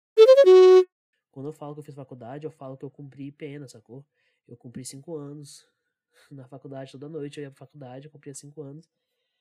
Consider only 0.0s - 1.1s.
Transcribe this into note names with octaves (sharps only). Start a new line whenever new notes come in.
A4
C5
C#5
F#4